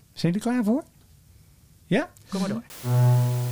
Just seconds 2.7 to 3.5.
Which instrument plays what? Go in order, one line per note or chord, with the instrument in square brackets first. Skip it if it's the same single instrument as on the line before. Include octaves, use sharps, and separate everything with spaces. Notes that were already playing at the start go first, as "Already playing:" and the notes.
[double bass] B2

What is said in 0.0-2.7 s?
Zijn jullie er klaar voor? Ja? kom maar door.